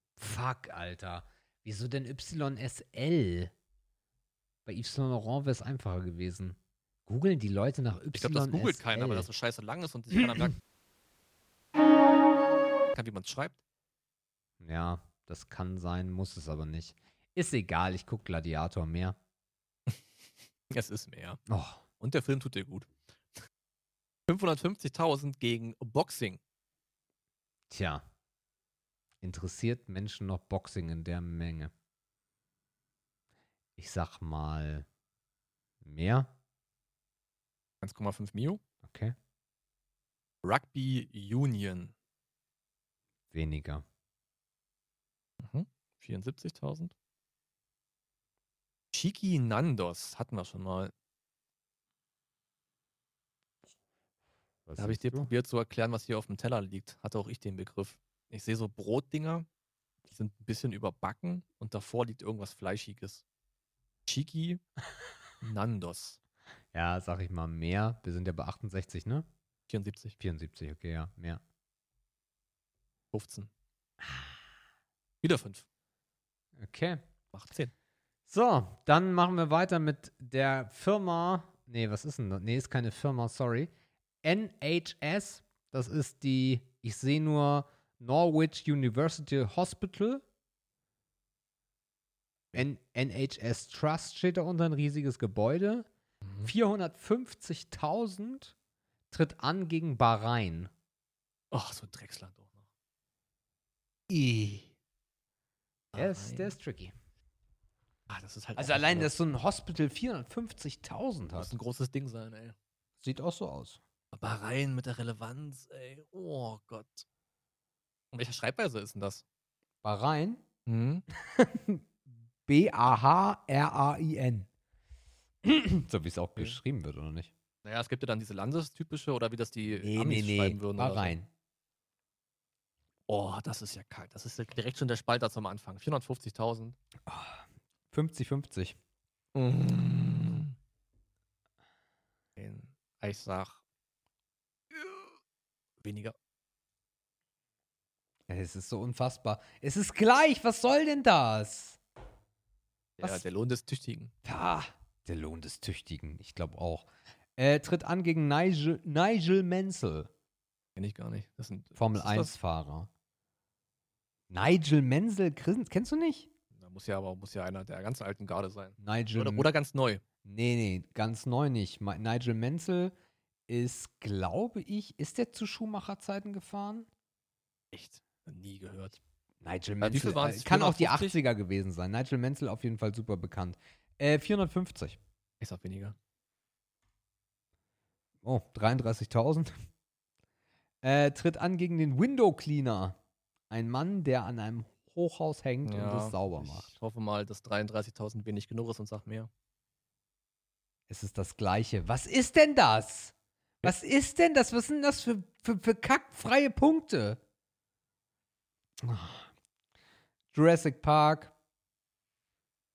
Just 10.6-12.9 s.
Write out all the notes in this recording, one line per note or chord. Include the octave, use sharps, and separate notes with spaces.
C#4 D#4
C#5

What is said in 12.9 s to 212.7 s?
kann, wie man es schreibt. Ja, das kann sein, muss es aber nicht. Ist egal, ich gucke Gladiator mehr. Es ist mehr. Oh, Und der Film tut dir gut. 550.000 gegen Boxing. tja. Interessiert Menschen noch Boxing in der Menge? Ich sag mal mehr. 1,5 Mio. Okay. Rugby Union. Weniger. 74.000. Chiki Nandos hatten wir schon mal. Was Da habe ich dir du? probiert zu erklären, was hier auf dem Teller liegt. Hatte auch ich den Begriff. Ich sehe so Brotdinger, die sind ein bisschen überbacken und davor liegt irgendwas Fleischiges. Chiki Nandos. Ja, sag ich mal mehr. Wir sind ja bei 68, ne? 74, 74, okay, ja, mehr. 15. Wieder 5. Okay. Macht 10. So, dann machen wir weiter mit der Firma. Nee, was ist denn das? Nee, ist keine Firma, sorry. NHS. Das ist die, ich sehe nur Norwich University Hospital. N NHS Trust steht da unter, ein riesiges Gebäude. Mhm. 450.000 tritt an gegen Bahrain. Ach, so ein Drecksland auch noch. Der ist, der ist tricky. Ah, das ist halt Also allein, dass so ein Hospital 450.000 das muss hat. ein großes Ding sein, ey. Sieht auch so aus. Aber rein mit der Relevanz, ey. Oh Gott. Und welche Schreibweise ist denn das? Bahrain? Hm? B-A-H-R-A-I-N. so wie es auch Okay. geschrieben wird, oder nicht? Naja, es gibt ja dann diese landestypische oder wie das die Nee, Amis nee, nee. schreiben würden. oder so. Bahrain. Oh, das ist ja kalt. Das ist ja direkt schon der Spalter zum Anfang. 450.000. 50-50. Mm. Ich sag weniger. Es ist so unfassbar. Es ist gleich. Was soll denn das? Ja, Was? der Lohn des Tüchtigen. Ah, der Lohn des Tüchtigen. Ich glaube auch. Äh, tritt an gegen Nigel, Nigel Mansell, Kenn ich gar nicht. Das sind, Formel was ist das? 1-Fahrer. Nigel Chris- kennst du nicht? Da muss ja aber muss ja einer der ganz alten Garde sein. Nigel Oder, oder ganz neu. Nee, nee, ganz neu nicht. Nigel Mansell ist, glaube ich, ist der zu Schumacher-Zeiten gefahren? Echt? Nie gehört. Nigel waren's? äh, kann auch die 450? 80er gewesen sein. Nigel Mansell auf jeden Fall super bekannt. Äh, 450. Ich sag weniger. Oh, 33.000. Äh, tritt an gegen den Window Cleaner. Ein Mann, der an einem Hochhaus hängt und es sauber ich macht. hoffe mal, dass 33.000 wenig genug ist und sag mehr. Es ist das Gleiche. Was ist denn das? Was ist denn das? Was sind das für, für, für kackfreie Punkte? Jurassic Park.